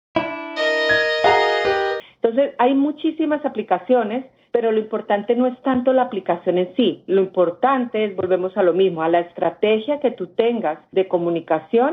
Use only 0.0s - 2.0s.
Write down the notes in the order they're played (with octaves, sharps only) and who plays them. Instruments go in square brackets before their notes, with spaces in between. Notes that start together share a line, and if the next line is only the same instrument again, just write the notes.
[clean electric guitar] D4 E4
[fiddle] A#4 D#5
[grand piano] G#6
[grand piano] F#4 G#4 A#5 [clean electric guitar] F5
[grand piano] G4 [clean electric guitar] B4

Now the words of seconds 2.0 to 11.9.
Entonces, hay muchísimas aplicaciones, pero lo importante no es tanto la aplicación en sí. Lo importante es, volvemos a lo mismo, a la estrategia que tú tengas de comunicación.